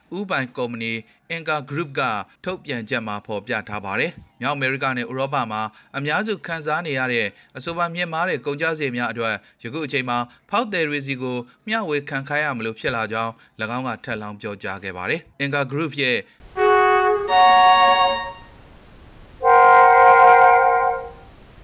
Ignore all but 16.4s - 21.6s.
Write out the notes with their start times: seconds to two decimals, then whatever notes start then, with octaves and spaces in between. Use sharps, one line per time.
16.57 F#4 G#4
17.30 C#5 F#5 A#5
19.41 A#4 C5 F#5 G5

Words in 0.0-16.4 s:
ဥပိုင်ကုမ္ပဏီ Inca Group က ထုတ်ပြန်ချက်မှာဖော်ပြထားပါတယ်။မြောက်အမေရိကနဲ့ဥရောပမှာအများစုခံစားနေရတဲ့အဆိုပါမြင့်မားတဲ့ကုန်ကျစရိတ်များအတွက်ယခုအချိန်မှာဖောက်တယ်ရီစီကိုမျှဝေခံခိုင်းရမလို့ဖြစ်လာကြောင်း၎ င်းကထပ်လောင်းပြောကြားခဲ့ပါတယ်။ Inca Group ရဲ့